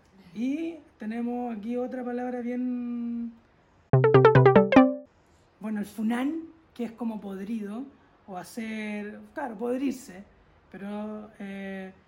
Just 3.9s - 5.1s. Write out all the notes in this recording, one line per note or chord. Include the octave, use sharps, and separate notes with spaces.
C3
A4
C3 G4
A4
C3 B4
G4
G3 A4
C5
C4 D5